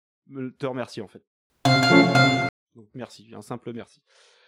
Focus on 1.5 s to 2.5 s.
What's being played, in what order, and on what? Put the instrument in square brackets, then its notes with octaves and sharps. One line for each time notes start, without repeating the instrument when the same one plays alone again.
[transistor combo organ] C3 [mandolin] F5
[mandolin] F5
[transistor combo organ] F3 A3 C#4
[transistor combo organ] C3 [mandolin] F5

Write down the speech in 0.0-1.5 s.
te remercier en fait.